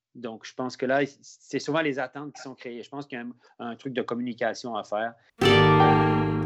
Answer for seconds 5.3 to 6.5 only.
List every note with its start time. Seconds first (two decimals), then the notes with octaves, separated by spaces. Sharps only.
5.41 G#1 A#3 G4 A4 D5 C#7
5.80 G5